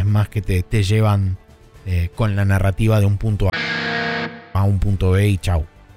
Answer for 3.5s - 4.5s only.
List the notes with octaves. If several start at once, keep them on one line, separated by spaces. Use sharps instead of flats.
E3 A#3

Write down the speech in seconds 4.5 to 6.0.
A a un punto B y chau.